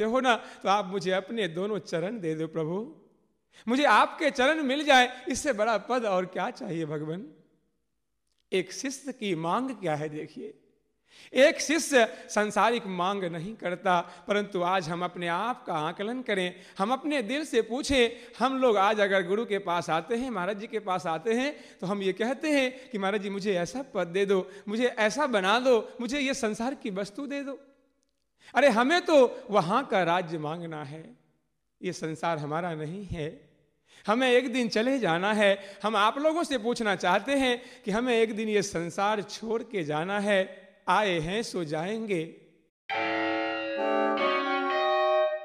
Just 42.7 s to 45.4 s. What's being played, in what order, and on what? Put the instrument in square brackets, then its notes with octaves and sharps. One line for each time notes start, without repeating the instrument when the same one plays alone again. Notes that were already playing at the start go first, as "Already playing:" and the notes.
[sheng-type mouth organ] A4 F5 [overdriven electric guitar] C#5 G5
[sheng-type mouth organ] A3 D4 G4
[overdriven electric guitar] C#4 [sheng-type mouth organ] D#4 F#4 D5
[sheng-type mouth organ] F#4 G5
[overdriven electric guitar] D#5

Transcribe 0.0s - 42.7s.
हो ना तो आप मुझे अपने दोनों चरण दे दो, प्रभु। मुझे आपके चरण मिल जाए, इससे बड़ा पद और क्या चाहिए, भगवान? एक शिष्य की मांग क्या है, देखिए। एक शिष्य संसारिक मांग नहीं करता, परंतु आज हम अपने आप का आकलन करें, हम अपने दिल से पूछें, हम लोग आज अगर गुरु के पास आते हैं, महाराज जी के पास आते हैं तो हम ये कहते हैं कि महाराज जी, मुझे ऐसा पद दे दो, मुझे ऐसा बना दो, मुझे ये संसार की वस्तु दे दो। अरे हमें तो वहाँ का राज्य मांगना है, ये संसार हमारा नहीं है। हमें एक दिन चले जाना है, हम आप लोगों से पूछना चाहते हैं कि हमें एक दिन ये संसार छोड़ के जाना है। आए हैं, सो जाएँगे।